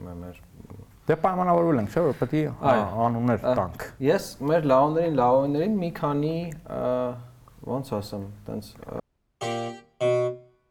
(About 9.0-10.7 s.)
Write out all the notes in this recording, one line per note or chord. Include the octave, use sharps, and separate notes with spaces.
A#2 G4
B2